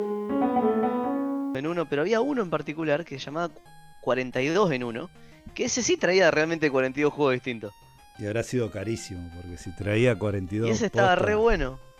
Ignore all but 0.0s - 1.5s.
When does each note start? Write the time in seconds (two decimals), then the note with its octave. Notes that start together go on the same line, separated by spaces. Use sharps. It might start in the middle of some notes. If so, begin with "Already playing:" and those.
Already playing: G#3
0.29 C#4
0.41 B3
0.56 B3
0.62 A3
0.83 B3
1.04 C#4